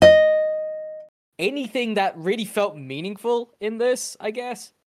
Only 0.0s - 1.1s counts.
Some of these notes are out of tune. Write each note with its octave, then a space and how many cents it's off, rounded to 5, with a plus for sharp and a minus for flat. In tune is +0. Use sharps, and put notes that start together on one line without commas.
D#5 -5